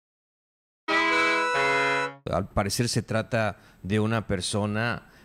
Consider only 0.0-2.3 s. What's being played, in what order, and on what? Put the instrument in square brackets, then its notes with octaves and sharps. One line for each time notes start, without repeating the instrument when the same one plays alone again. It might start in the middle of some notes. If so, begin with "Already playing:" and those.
[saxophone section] G#3 E4
[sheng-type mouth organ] B4 E6
[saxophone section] C#3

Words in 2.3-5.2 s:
Al parecer se trata de una persona